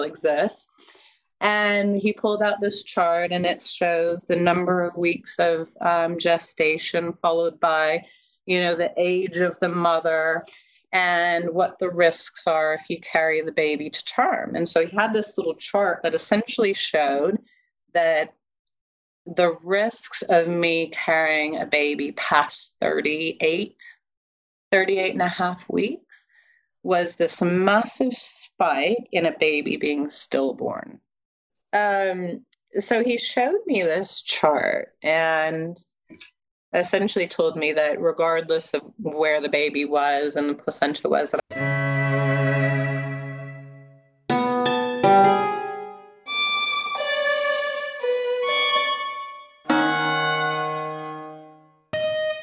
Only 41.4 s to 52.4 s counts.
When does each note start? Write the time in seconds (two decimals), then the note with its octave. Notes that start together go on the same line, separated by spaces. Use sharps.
41.52 C#3 E5
44.30 B3
44.66 A5
45.03 G3
45.24 G#4
46.30 D6
46.98 C#5 D5
48.01 B4
48.45 D5 C#6
49.70 D#3 C#4 D#4 F#5
51.94 D#5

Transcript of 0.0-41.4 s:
exists. And he pulled out this chart, and it shows the number of weeks of um, gestation, followed by, you know, the age of the mother, and what the risks are if you carry the baby to term. And so he had this little chart that essentially showed that the risks of me carrying a baby past 38, 38 and a half weeks was this massive spike in a baby being stillborn. Um, so he showed me this chart and essentially told me that regardless of where the baby was and the placenta was, that